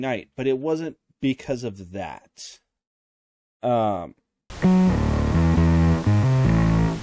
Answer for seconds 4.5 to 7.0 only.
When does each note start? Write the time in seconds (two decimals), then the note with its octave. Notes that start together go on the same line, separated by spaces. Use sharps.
4.64 F#3
4.87 D1
5.34 E2
5.57 E2
6.06 G#2
6.23 C3
6.45 A1